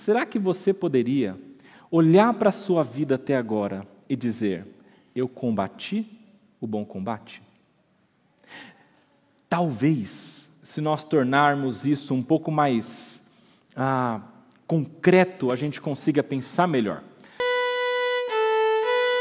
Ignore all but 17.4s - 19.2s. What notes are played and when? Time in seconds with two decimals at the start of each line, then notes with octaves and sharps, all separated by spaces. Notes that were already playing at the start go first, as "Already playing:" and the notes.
Already playing: B4
18.29 A4
18.85 B4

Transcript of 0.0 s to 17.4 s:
Será que você poderia olhar para a sua vida até agora e dizer: Eu combati o bom combate? Talvez, se nós tornarmos isso um pouco mais ah, concreto, a gente consiga pensar melhor.